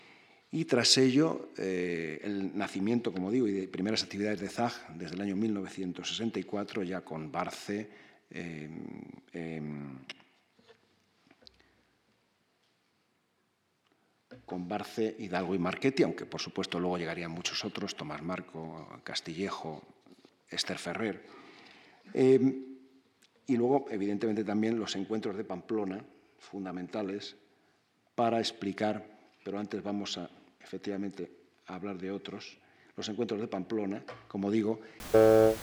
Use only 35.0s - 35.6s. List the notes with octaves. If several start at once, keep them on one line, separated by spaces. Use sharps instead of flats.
A2